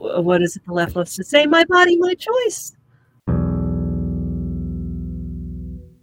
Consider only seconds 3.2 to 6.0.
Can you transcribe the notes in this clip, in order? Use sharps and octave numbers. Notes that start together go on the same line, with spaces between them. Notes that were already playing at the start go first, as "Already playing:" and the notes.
B1 E2